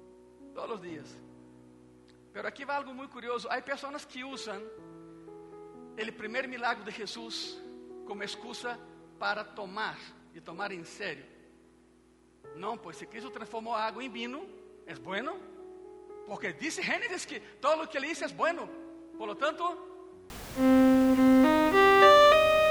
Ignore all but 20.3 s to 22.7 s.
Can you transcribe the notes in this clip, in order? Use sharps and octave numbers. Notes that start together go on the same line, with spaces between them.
C4
C4
D#4
G4
D5
D#5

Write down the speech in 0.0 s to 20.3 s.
Todos os dias. Mas aqui vai algo muito curioso. Há pessoas que usam o primeiro milagre de Jesus como excusa para tomar e tomar em sério. Não, pois se Cristo transformou a água em vinho, é bueno. Porque dice Génesis que todo lo que le dice es bueno. Por lo tanto,